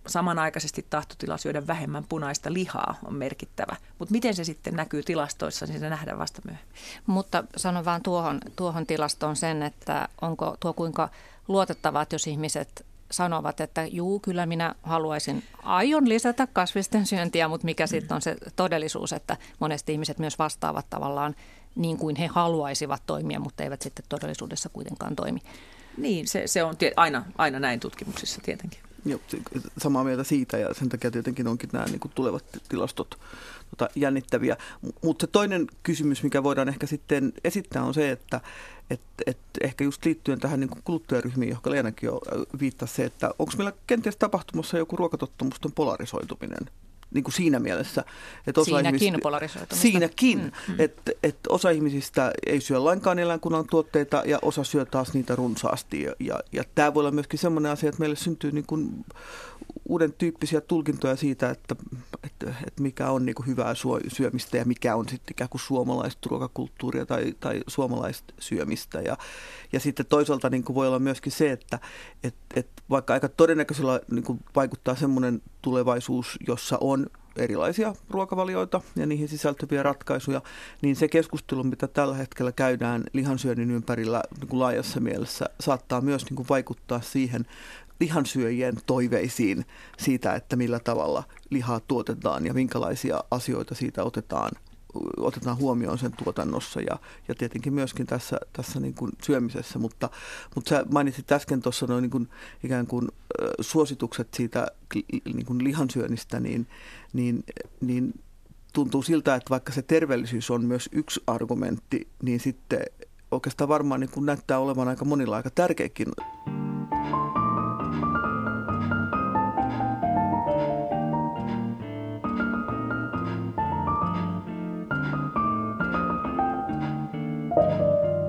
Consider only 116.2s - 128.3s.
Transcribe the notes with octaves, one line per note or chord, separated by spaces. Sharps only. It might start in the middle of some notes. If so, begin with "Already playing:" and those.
Already playing: A5
D3 G3 A#3
D3 A3 D4 A5
C6
A#2 F3 A3 D#4 D6
D#6
F2 D#3 A#3 D4 G4 D#6
D6
F6
A2 A3 C4 D#6
F6
G2 D#3 A#3 D#6
F6
A2 G3 C4 G4 C5 D#6
A5
A#2 A3 C4 D#4 G5
G5
G2 D#3 G3 A#3 D#4 F5
A5
A#5
D3 A3 D#4 A4 D5
F5
D#3 A#3 D#4 G4 G5
A#5
A#2 G3 A#3 F4 A#4
A2 A3 D4
G3 A#3 D4 A4 D#6
F6
D#6
A#2 A3 C4 D#4 D#6
F6
A2 F3 C4 F4 A#4 D#6
F2 D3 A3 D4 A5
A#5
D6
G2 F3 A3 D4 D#6
F3 A3 D#4
D3 G3 C4 F6
D#6
A2 A3 D#4 D6
F3 A#3 D4 G4 C5 F6
D#6
D#6
A3 C4 F4 D#6
G5
G5
D3 A3 D#4
D#3 A#3 D4 A4 D5
F5
G2 D3 F3 A3 D#5
D5
G2 D#3 F4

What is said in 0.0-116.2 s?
samanaikaisesti tahtotila syödä vähemmän punaista lihaa on merkittävä. Mutta miten se sitten näkyy tilastoissa, niin se nähdään vasta myöhemmin. Mutta sanon vaan tuohon, tuohon tilastoon sen, että onko tuo kuinka luotettavaa, että jos ihmiset sanovat, että juu, kyllä minä haluaisin, aion lisätä kasvisten syöntiä, mutta mikä mm. sitten on se todellisuus, että monesti ihmiset myös vastaavat tavallaan niin kuin he haluaisivat toimia, mutta eivät sitten todellisuudessa kuitenkaan toimi. Niin, se, se on aina, aina näin tutkimuksissa tietenkin. Joo, samaa mieltä siitä ja sen takia tietenkin onkin nämä niin kuin tulevat tilastot tota, jännittäviä. Mutta se toinen kysymys, mikä voidaan ehkä sitten esittää on se, että et, et ehkä just liittyen tähän niin kuluttajaryhmiin, johon Leenakin jo viittasi se, että onko meillä kenties tapahtumassa joku ruokatottumusten polarisoituminen niin kuin siinä mielessä. Että osa Siinäkin ihmisistä, polarisoitumista. Siinäkin, mm, mm. että et osa ihmisistä ei syö lainkaan eläinkunnan tuotteita ja osa syö taas niitä runsaasti. Ja, ja, ja tämä voi olla myöskin sellainen asia, että meille syntyy niin kuin uuden tyyppisiä tulkintoja siitä, että, että, että mikä on niin kuin hyvää syömistä ja mikä on sitten ikään kuin suomalaista ruokakulttuuria tai, tai suomalaista syömistä. Ja, ja sitten toisaalta niin kuin voi olla myöskin se, että, että, että vaikka aika todennäköisellä niin kuin vaikuttaa semmoinen tulevaisuus, jossa on erilaisia ruokavalioita ja niihin sisältyviä ratkaisuja, niin se keskustelu, mitä tällä hetkellä käydään lihansyönnin ympärillä niin kuin laajassa mielessä, saattaa myös niin kuin vaikuttaa siihen lihansyöjien toiveisiin siitä, että millä tavalla lihaa tuotetaan ja minkälaisia asioita siitä otetaan otetaan huomioon sen tuotannossa ja, ja tietenkin myöskin tässä, tässä niin kuin syömisessä, mutta, mutta sä mainitsit äsken tuossa noin niin kuin ikään kuin suositukset siitä niin kuin lihansyönnistä, niin, niin, niin tuntuu siltä, että vaikka se terveellisyys on myös yksi argumentti, niin sitten oikeastaan varmaan niin kuin näyttää olevan aika monilla aika tärkeäkin